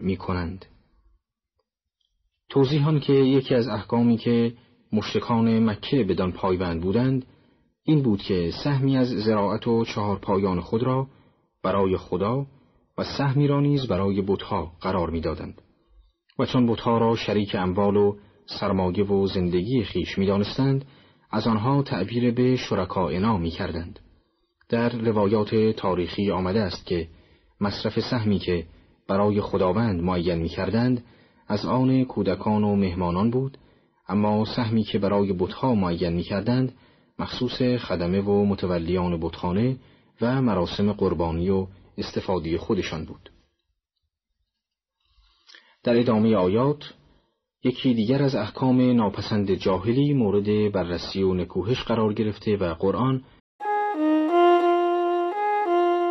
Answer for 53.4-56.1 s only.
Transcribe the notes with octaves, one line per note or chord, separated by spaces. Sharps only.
G#4
D#4
F4
F4
G#4
F4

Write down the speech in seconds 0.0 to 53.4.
می کنند توضیحان که یکی از احکامی که مشرکان مکه بدان پایبند بودند این بود که سهمی از زراعت و چهار پایان خود را برای خدا و سهمی را نیز برای بتها قرار می‌دادند. و چون بتها را شریک اموال و سرمایه و زندگی خیش می‌دانستند از آنها تعبیر به شرکائنا می کردند. در روایات تاریخی آمده است که مصرف سهمی که برای خداوند معین می کردند از آن کودکان و مهمانان بود اما سهمی که برای بتها معین می کردند مخصوص خدمه و متولیان بتخانه و مراسم قربانی و استفادی خودشان بود. در ادامه آیات یکی دیگر از احکام ناپسند جاهلی مورد بررسی و نکوهش قرار گرفته و قرآن